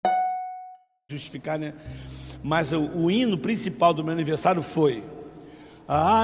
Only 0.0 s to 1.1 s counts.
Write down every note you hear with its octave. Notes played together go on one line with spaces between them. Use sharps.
F#5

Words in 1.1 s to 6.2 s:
justificar, né? Mas o, o hino principal do meu aniversário foi: A